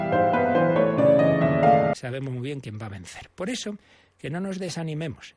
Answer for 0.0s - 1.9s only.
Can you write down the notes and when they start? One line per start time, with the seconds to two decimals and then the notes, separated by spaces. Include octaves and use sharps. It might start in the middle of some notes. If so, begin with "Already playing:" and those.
Already playing: E3 G3 B3 E5 F5 G5
0.12 G#2 C5
0.33 B3 B4
0.55 E3 C5
0.76 A3 C#5
0.97 C#3 D5
1.19 E3 D#5
1.41 D#2 E5
1.63 A3 F5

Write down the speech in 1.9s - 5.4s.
sabemos muy bien quién va a vencer. Por eso, que no nos desanimemos.